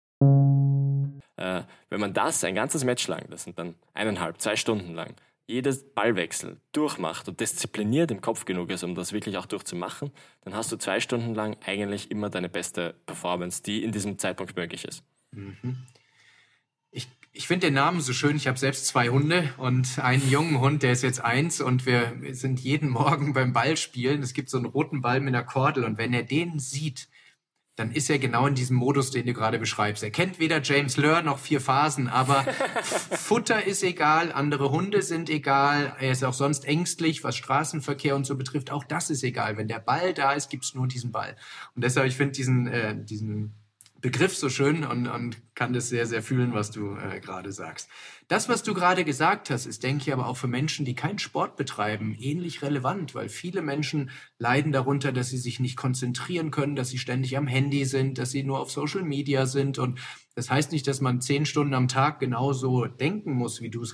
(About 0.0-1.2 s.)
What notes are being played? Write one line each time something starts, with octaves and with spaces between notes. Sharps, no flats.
C#3